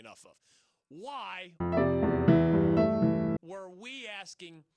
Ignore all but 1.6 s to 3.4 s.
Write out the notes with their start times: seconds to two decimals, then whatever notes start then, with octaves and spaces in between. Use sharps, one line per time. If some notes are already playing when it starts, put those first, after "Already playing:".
Already playing: F2
1.72 E5
1.77 C3 D5
2.03 E2
2.28 E3 E5
2.52 G2
2.77 A3 E5
3.02 E3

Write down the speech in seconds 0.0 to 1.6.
enough of? Why